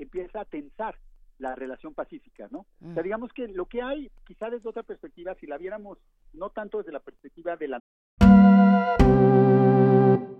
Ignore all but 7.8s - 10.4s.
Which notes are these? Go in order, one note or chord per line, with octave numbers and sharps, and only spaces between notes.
G3 A#3 B4 F5
C3 G3 B3 G4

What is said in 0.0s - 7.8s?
empieza a tensar la relación pacífica, ¿no? O sea, digamos que lo que hay, quizá desde otra perspectiva, si la viéramos no tanto desde la perspectiva de la